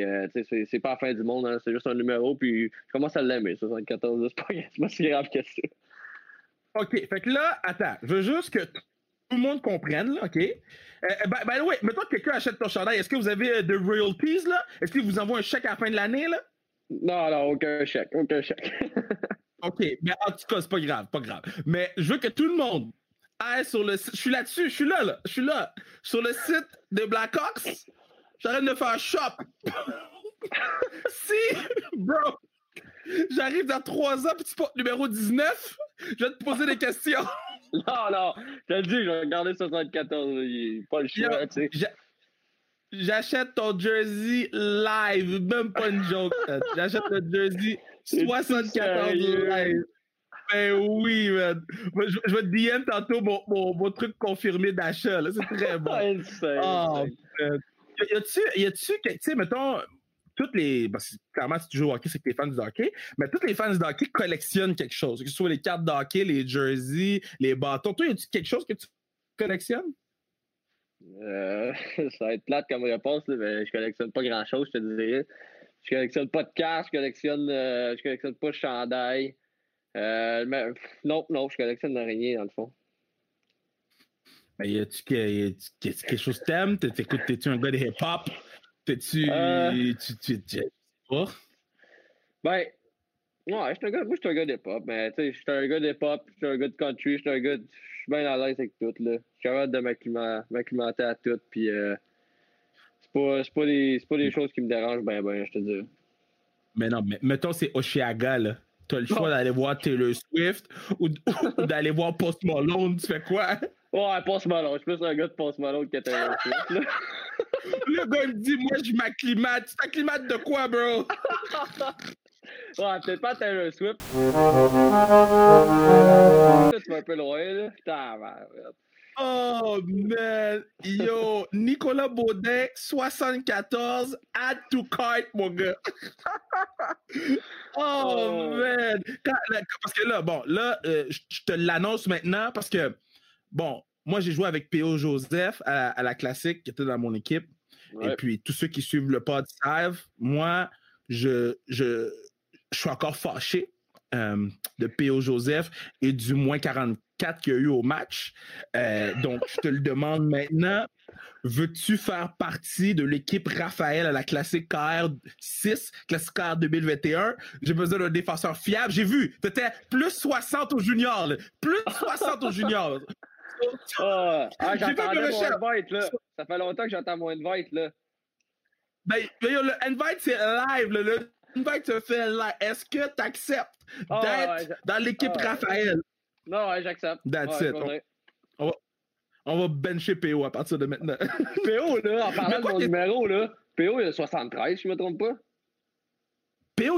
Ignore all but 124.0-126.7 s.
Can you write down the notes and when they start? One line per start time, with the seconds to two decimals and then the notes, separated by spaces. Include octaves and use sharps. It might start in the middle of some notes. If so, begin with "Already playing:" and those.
124.12 C3
124.31 D#3
124.50 C3
124.70 C3
124.90 G#3
125.08 G#3
125.28 G#3
125.47 D#3
125.67 D#3
125.86 F#3
126.05 D#3
126.25 D#3
126.45 D3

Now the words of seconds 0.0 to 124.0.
euh, tu sais, c'est- pas la fin du monde, hein, c'est juste un numéro, puis je commence à l'aimer, 74, là, c'est pas, pas si grave que ça. OK, fait que là, attends, je veux juste que tout le monde comprenne, là, OK? Euh, ben, ben ouais, mettons que quelqu'un achète ton chandail, est-ce que vous avez euh, de royalties, là? Est-ce qu'il vous envoie un chèque à la fin de l'année, là? Non, non, aucun chèque, aucun chèque. OK, mais en tout cas, c'est pas grave, pas grave. Mais je veux que tout le monde aille sur le site. Je suis là-dessus, je suis là, là. Je suis là. Sur le site de Blackhawks. j'arrête de faire shop. si, bro, j'arrive dans trois ans, petit porte numéro 19, je vais te poser des questions. Non, non, je te dis, je vais regarder 74. Il pas le choix, tu sais. J'achète ton jersey live, même pas une joke. J'achète le jersey 74 live. Ben oui, man. Je, vais te DM tantôt mon, mon, truc confirmé d'achat. C'est très bon. oh, y a-tu, y a-tu, tu sais, mettons, toutes les. Ben, clairement, si tu joues au hockey, c'est que t'es fan du hockey, mais toutes les fans du hockey collectionnent quelque chose. Que ce soit les cartes de hockey, les jerseys, les bâtons. Toi, y a-tu quelque chose que tu collectionnes? Euh, ça va être plate comme réponse, mais je collectionne pas grand chose, je te dirais. Je collectionne pas de cartes, je collectionne, euh, je collectionne pas de chandail. Euh, mais, non, non, je collectionne rien dans le fond. Mais y a-tu quelque chose que t'aimes? T'es-tu un gars de hip-hop? T'es-tu. Euh, tu, tu, tu, pas? Ben, ouais, je un gars, moi, je suis un gars de hip-hop, mais tu sais, je suis un gars de hip-hop, je suis un gars de country, je suis un gars de, je suis bien à l'aise avec tout, là. Je suis capable de m'acclimater à tout, puis euh, c'est pas, pas, des, pas des choses qui me dérangent ben, ben, je te dis. Mais non, mais mettons, c'est Oshiaga, là. T'as le choix d'aller voir Taylor Swift ou, d'aller voir Post Malone, tu fais quoi? Ouais, Post Malone. Je suis plus un gars de Post Malone que Taylor Swift, là. Le gars me dit, moi, je m'acclimate. Tu t'acclimates de quoi, bro? ouais, peut-être pas Taylor Swift,